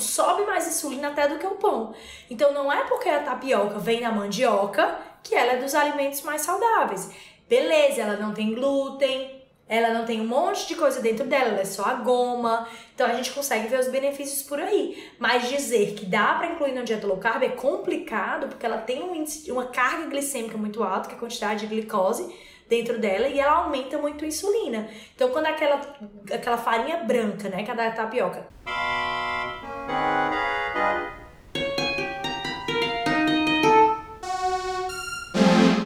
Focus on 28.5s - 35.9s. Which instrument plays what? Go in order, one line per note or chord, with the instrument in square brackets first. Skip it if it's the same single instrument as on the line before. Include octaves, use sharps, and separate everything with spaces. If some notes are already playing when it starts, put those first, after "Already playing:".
[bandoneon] B2 F5 B5 C6 D6 E6
A#3 C#4
D#3 C4 G#4 B4 C#5 F#5
G#4 B4 C#5 F5 A#5 B5
G3 D4 F4 G#4 B4 D#5
[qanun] C#5
G#5
G4
A#5
B5
A#4
F5
D#4
D#5
D#5
A4
[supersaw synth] F#4
F6
F3 G3 A3 C4 G#4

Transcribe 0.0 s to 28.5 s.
sobe mais insulina até do que o pão. Então não é porque a tapioca vem da mandioca que ela é dos alimentos mais saudáveis. Beleza, ela não tem glúten, ela não tem um monte de coisa dentro dela, ela é só a goma. Então a gente consegue ver os benefícios por aí. Mas dizer que dá para incluir na dieta low carb é complicado, porque ela tem um índice, uma carga glicêmica muito alta, que é a quantidade de glicose dentro dela, e ela aumenta muito a insulina. Então quando aquela, aquela farinha branca, né, que é da tapioca,